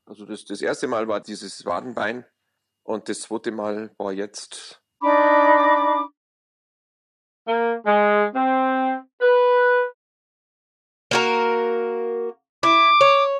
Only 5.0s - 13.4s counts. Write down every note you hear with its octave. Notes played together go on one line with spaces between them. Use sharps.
D4 D#4 B5 D6
A#3
G#3
C4
B4
A#3 F#4 A#4
E4 D6
C#5